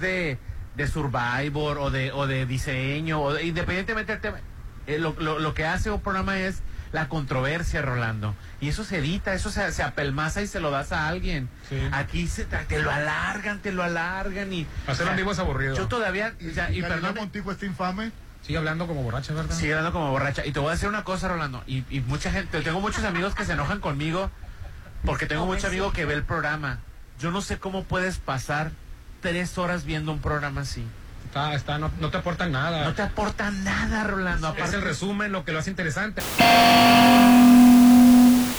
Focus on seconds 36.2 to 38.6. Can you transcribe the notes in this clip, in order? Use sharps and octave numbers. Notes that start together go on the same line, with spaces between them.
B3 C5 F5 G5 A#5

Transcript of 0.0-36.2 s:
de, de Survivor o de, o de diseño, o de- independientemente del tema, eh, lo, lo- lo que hace un programa es la controversia, Rolando. Y eso se edita, eso se, se apelmaza y se lo das a alguien. Aquí se, te te lo alargan, te lo alargan y... Hacerlo en vivo es aburrido. Yo todavía... y Galilea perdón, está infame. Sigue hablando como borracha, ¿verdad? Sigue hablando como borracha. Y te voy a decir una cosa, Rolando. Y, y mucha gente, tengo muchos amigos que se enojan conmigo porque tengo mucho amigo que ve el programa. Yo no sé cómo puedes pasar tres horas viendo un programa así. Está, está, no, no te aportan nada. No te aportan nada, Rolando. Es Aparte, el resumen lo que lo hace interesante.